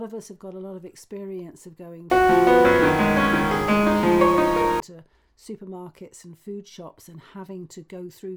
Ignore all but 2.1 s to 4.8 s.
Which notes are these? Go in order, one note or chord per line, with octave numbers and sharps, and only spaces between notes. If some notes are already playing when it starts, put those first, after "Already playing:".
F#4
F3
B3
F#2
D#3
G#3
C#4
D#3
G#4
G#3
D#4
F3
C#5
D#4
A#4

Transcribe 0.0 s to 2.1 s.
of us have got a lot of experience of going